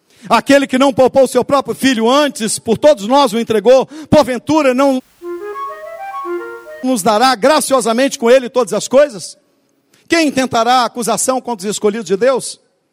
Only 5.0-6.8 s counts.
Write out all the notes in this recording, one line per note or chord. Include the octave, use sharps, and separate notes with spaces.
F4
G#4
C#6
D#5
E5
G5
C#6
F4
A#4
D#5